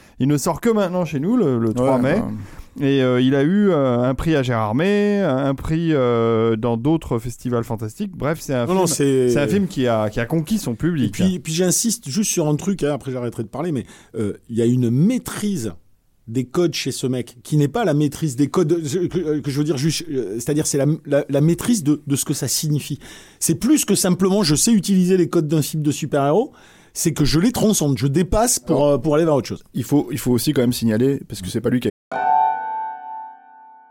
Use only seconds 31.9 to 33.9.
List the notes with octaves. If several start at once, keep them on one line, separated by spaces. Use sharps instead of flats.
F#5 G5 A5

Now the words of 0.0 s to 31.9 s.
Il ne sort que maintenant chez nous, le, le 3 Ouais, mai. bah, Et euh, il a eu euh, un prix à Gérardmer, un prix euh, dans d'autres festivals fantastiques. Bref, c'est un, Non, film, c'est. c'est un film qui a, qui a conquis son Et public. puis, puis j'insiste juste sur un truc, hein, après j'arrêterai de parler, mais il y a une maîtrise des codes chez ce mec, qui n'est pas la maîtrise des codes, que, que je veux dire juste, c'est-à-dire c'est la, la, la maîtrise de, de ce que ça signifie. C'est plus que simplement je sais utiliser les codes d'un film de super-héros, c'est que je les transcende, je dépasse pour, euh, pour aller vers autre chose. il faut, il faut aussi quand même signaler, parce que c'est pas lui qui a